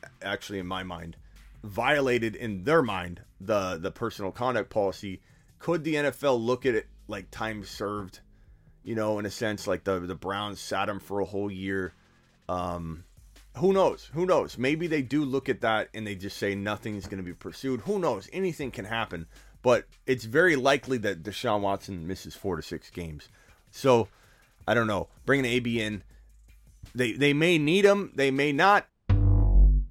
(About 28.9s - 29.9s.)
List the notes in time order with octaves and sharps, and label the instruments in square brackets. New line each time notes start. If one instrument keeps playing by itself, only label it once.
[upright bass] F#1 [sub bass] G2
[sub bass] G1